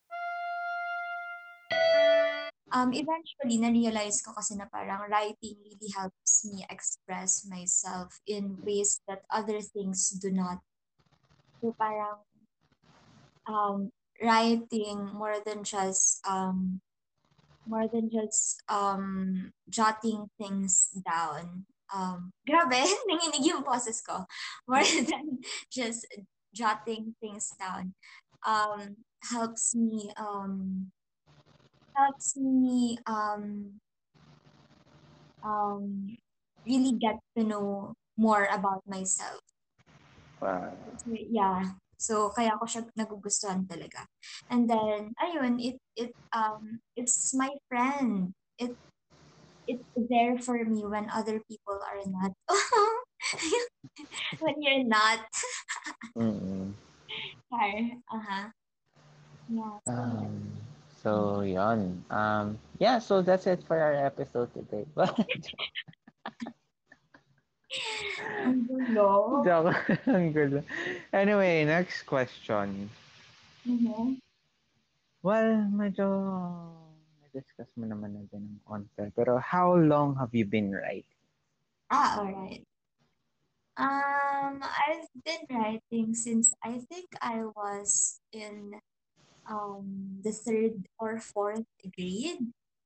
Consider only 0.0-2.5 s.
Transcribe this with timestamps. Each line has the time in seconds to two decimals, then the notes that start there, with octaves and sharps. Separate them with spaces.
0.12 F5
1.72 E5 F#5
1.93 D4